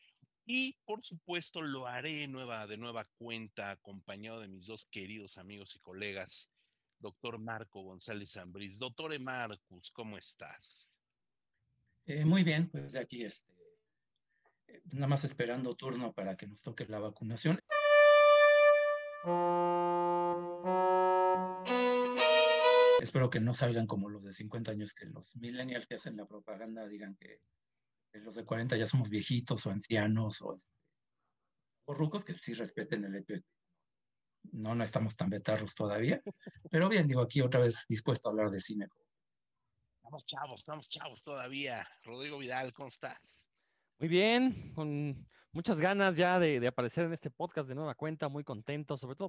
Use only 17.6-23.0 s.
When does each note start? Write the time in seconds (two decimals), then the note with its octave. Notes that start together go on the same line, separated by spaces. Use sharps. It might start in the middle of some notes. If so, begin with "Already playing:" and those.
17.71 D5
19.25 F3
20.64 F#3
21.66 B3
22.16 A#4 D#5
22.62 B4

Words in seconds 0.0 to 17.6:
Y por supuesto lo haré nueva, de nueva cuenta, acompañado de mis dos queridos amigos y colegas, doctor Marco González Ambriz. Doctor Marcus, ¿cómo estás? Eh, muy bien, pues aquí este, eh, nada más esperando turno para que nos toque la vacunación.